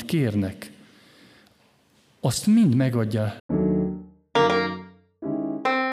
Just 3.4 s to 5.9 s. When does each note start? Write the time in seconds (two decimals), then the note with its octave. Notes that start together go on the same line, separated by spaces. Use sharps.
3.49 D#2 D#3 F#3 A3 D4
4.35 F#2 D#3 F#3 A#3
4.50 A#3
5.22 D#3 G#3 C#4 E4 G4
5.65 C4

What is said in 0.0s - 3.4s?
kérnek, azt mind megadja